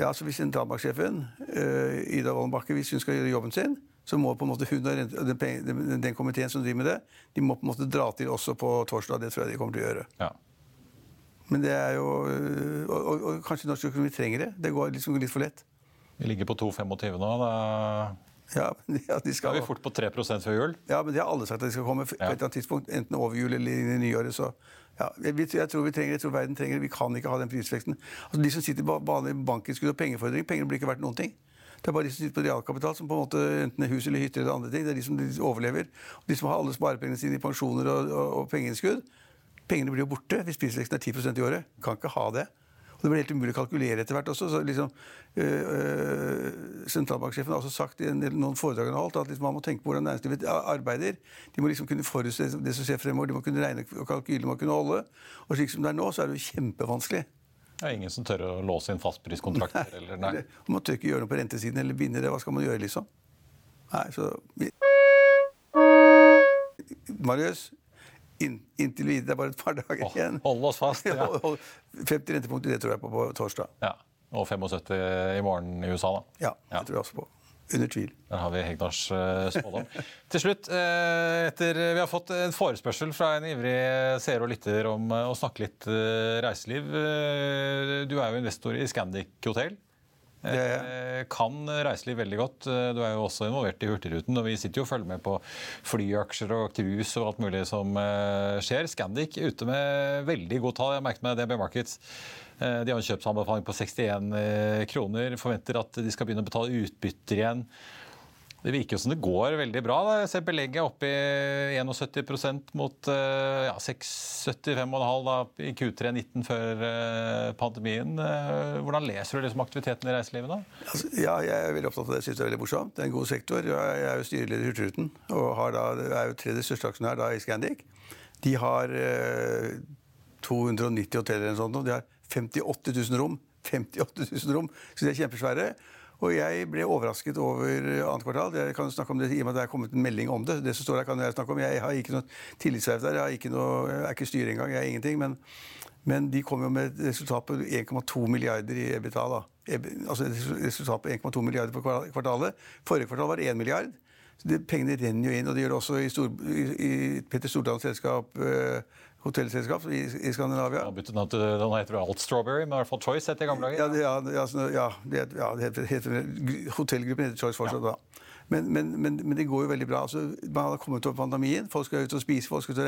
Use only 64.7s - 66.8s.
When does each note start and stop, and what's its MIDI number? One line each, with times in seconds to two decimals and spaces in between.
64.83 65.42 73
65.76 66.39 63
65.76 66.66 73